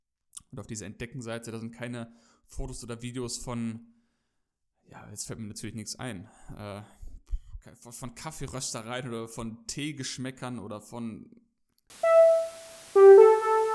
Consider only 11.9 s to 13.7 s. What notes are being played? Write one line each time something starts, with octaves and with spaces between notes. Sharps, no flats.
E5
G4
A4
A4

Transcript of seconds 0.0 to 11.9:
oder auf diese Entdeckenseite, da sind keine Fotos oder Videos von, ja, jetzt fällt mir natürlich nichts ein, äh, von Kaffeeröstereien oder von Teegeschmäckern oder von,